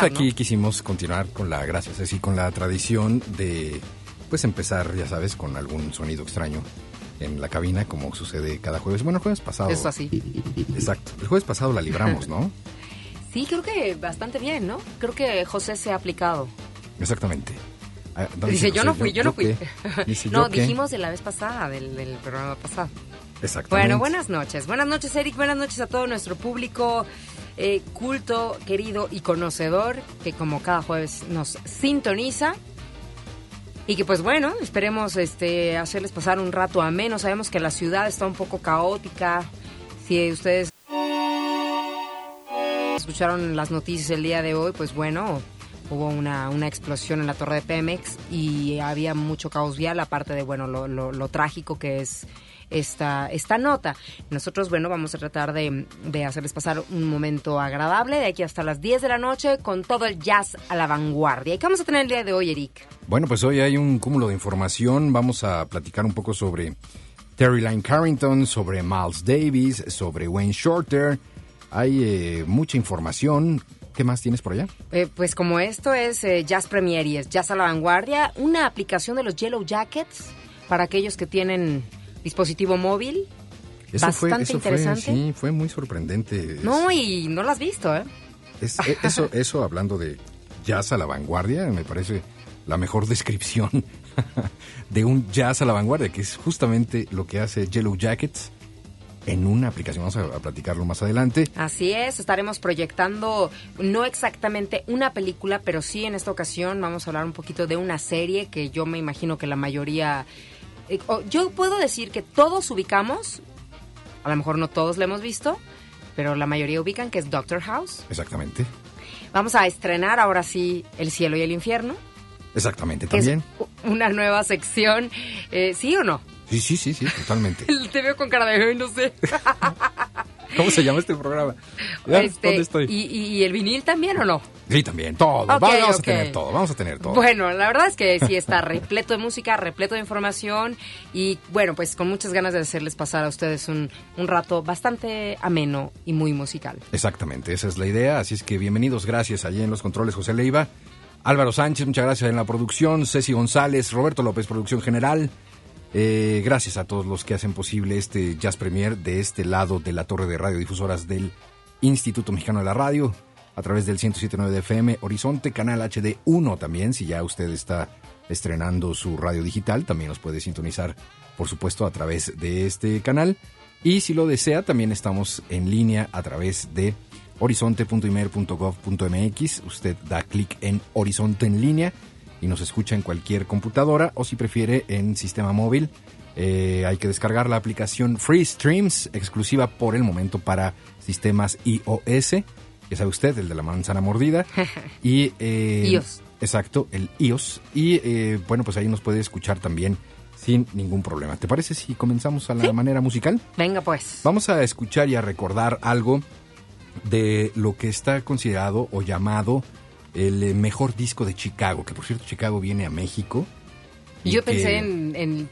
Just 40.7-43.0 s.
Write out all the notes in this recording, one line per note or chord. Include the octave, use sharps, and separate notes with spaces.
D4 F#4 A#5
B3 D4 F#4 G#5